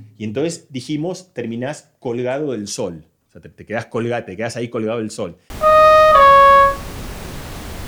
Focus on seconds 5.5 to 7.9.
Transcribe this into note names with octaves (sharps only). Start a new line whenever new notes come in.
D#5
C#5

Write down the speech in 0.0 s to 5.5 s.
Y entonces dijimos, terminás colgado del Sol. O sea, te, te quedas colgado, te quedas ahí colgado del Sol.